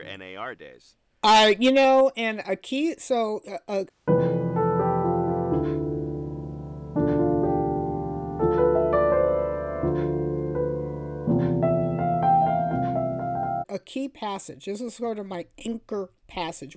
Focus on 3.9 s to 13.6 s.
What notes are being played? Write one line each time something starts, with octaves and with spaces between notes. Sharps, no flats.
F1 F2 E3 B4
A4
G4
F4
F4
D2 D3 F3 E4
E1 D2 D3 F3 D4
F4
G4
D2 D3 F3 A4
B4
E5
D5
C5
D2 D3 F3
B4
E2 C3 F3
E5
F5
G5
E5
F5
C2 C3 F3 F5
E5
F5
G5
F5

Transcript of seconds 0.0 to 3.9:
NAR days. Uh, you know, and a key, so a,